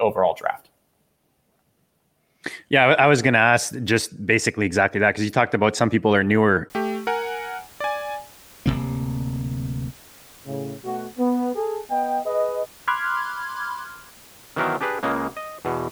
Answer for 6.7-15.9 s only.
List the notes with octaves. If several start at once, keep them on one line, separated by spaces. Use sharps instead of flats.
A3 G4
A#4 F#5 G#5
D5 G#5
D1 D#2 C3 A#3
A2 C#3
B2 A3 F#4
B3
G#4 A4
B3 D#5 G5
G#4 B4 D#5
B5 C6 D6 F6 F#6 G#6
D#3 E3 F#3 B3 A#4 C5
D4 G4 G#4 B4
C#2 C#3 G#3 A#3
D#5
E2 B2